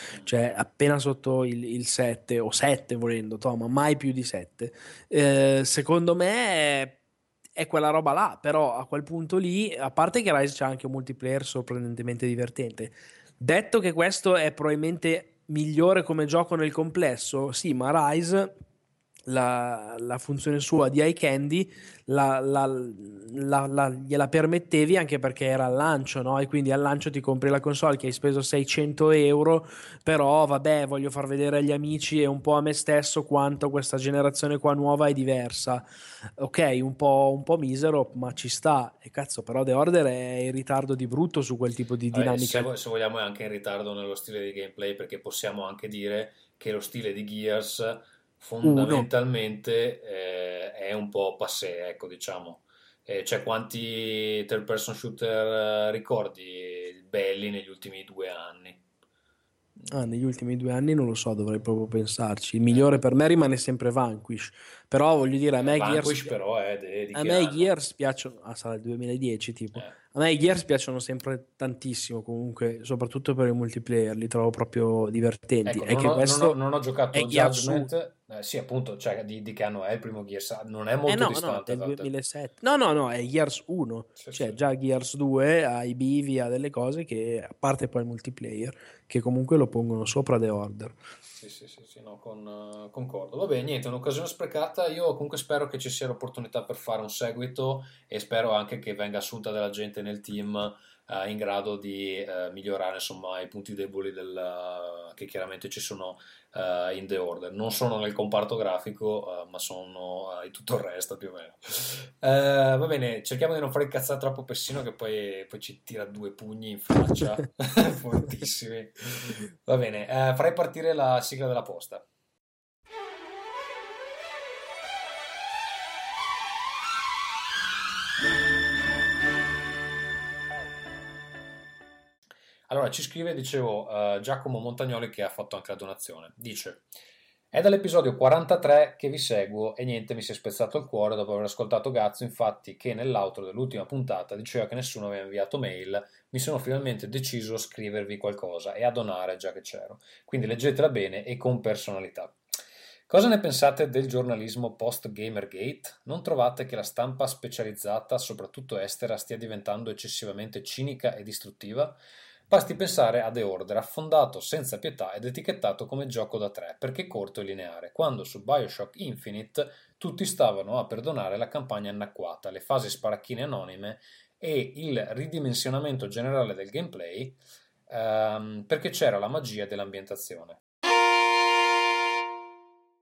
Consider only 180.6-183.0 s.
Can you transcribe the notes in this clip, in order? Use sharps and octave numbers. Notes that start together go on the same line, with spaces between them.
F4 A#4